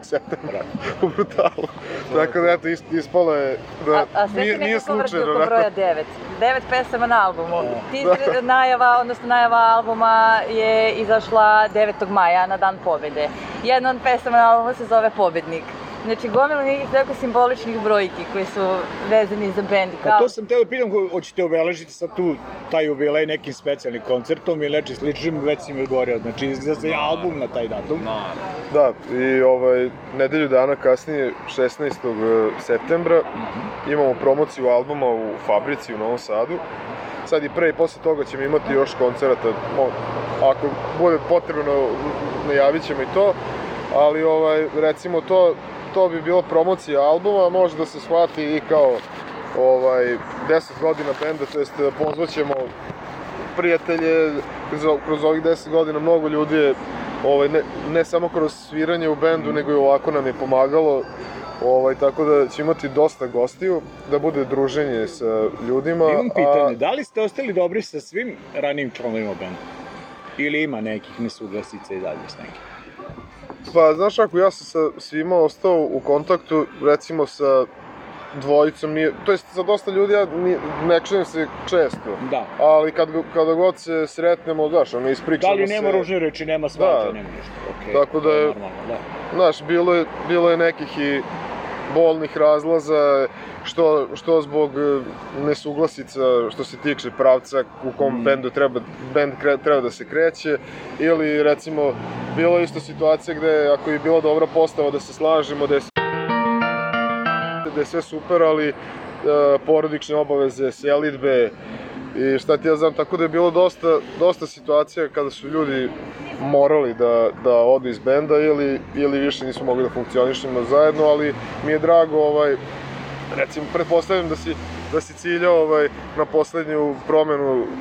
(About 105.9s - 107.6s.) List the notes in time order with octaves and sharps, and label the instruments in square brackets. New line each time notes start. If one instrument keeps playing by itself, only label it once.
[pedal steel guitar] E3 G4 A#4
E3
A#3 A#4 D5
A#3
E3 D5 F5
E3
A#3 D5 F5
A#3
E3 E5 G5
E3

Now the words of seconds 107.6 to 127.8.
da je sve super, ali e, porodične obaveze, selitbe, i šta ti ja znam, tako da je bilo dosta, dosta situacija kada su ljudi morali da, da odu iz benda ili, ili više nismo mogli da funkcionišemo zajedno, ali mi je drago, ovaj, recimo, pretpostavljam da si, da si ciljao ovaj, na poslednju promenu,